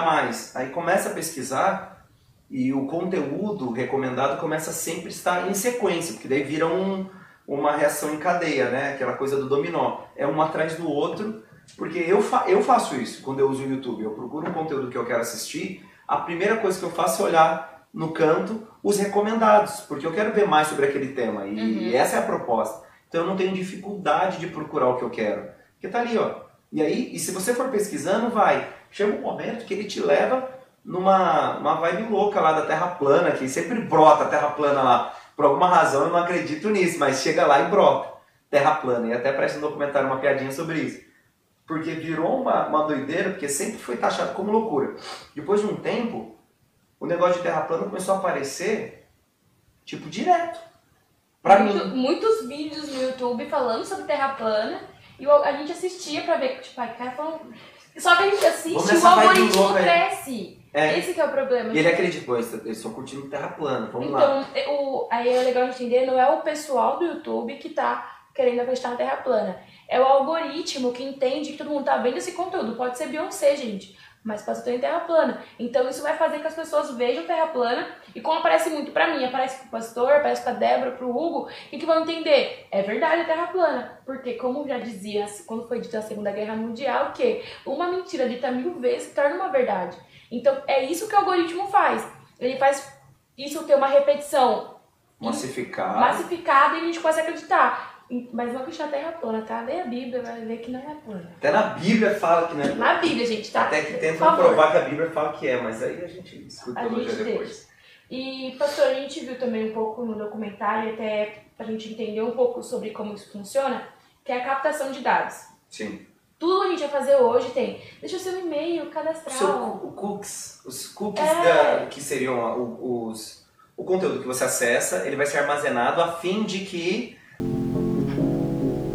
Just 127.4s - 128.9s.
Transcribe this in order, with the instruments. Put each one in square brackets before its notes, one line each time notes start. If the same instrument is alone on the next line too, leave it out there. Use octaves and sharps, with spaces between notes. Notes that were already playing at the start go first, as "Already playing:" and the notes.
Already playing: [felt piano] C3 F3 A3
C3
F3 A3
C#3
E3 G#3 C#4 F#4
C#3
E3 G#3 C#4 F#4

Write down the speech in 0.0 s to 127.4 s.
mais. Aí começa a pesquisar e o conteúdo recomendado começa a sempre estar em sequência, porque daí vira um, uma reação em cadeia, né? Aquela coisa do dominó. É um atrás do outro porque eu, fa eu faço isso quando eu uso o YouTube. Eu procuro um conteúdo que eu quero assistir, a primeira coisa que eu faço é olhar no canto os recomendados, porque eu quero ver mais sobre aquele tema. E uhum. essa é a proposta. Então eu não tenho dificuldade de procurar o que eu quero. Porque tá ali, ó. E aí, e se você for pesquisando, vai. Chega um momento que ele te leva numa uma vibe louca lá da Terra plana, que sempre brota a Terra plana lá. Por alguma razão eu não acredito nisso, mas chega lá e brota. Terra plana. E até parece um documentário, uma piadinha sobre isso porque virou uma, uma doideira, porque sempre foi taxado como loucura. Depois de um tempo, o negócio de terra plana começou a aparecer, tipo, direto. Pra Muito, mim. Muitos vídeos no YouTube falando sobre terra plana, e a gente assistia pra ver, tipo, ai, cara falando... Só que a gente assiste e o algoritmo cresce. É. Esse é o problema. E ele acredita, pô, eles estão curtindo terra plana, vamos então, lá. Então, aí é legal entender, não é o pessoal do YouTube que tá querendo acreditar na terra plana é o algoritmo que entende que todo mundo tá vendo esse conteúdo. Pode ser Beyoncé, gente, mas ter em terra plana. Então isso vai fazer que as pessoas vejam terra plana e como aparece muito para mim, aparece pro pastor, aparece pra Débora, pro Hugo, e que vão entender, é verdade a terra plana. Porque como já dizia quando foi dita a Segunda Guerra Mundial, que uma mentira dita mil vezes torna uma verdade. Então é isso que o algoritmo faz. Ele faz isso ter uma repetição massificada, massificada e a gente começa a acreditar. Mas não que a terra plana, tá? Lê a Bíblia, vai ver que não é plana. Até na Bíblia fala que não é plana. Na Bíblia, gente, tá? Até que tentam provar que a Bíblia fala que é, mas aí a gente discute a gente depois. Deixa. E, pastor, a gente viu também um pouco no documentário, até pra gente entender um pouco sobre como isso funciona, que é a captação de dados. Sim. Tudo que a gente vai fazer hoje tem. Deixa o seu e-mail cadastral. Seu, o cookies. Os cookies é. da, que seriam os, o conteúdo que você acessa, ele vai ser armazenado a fim de que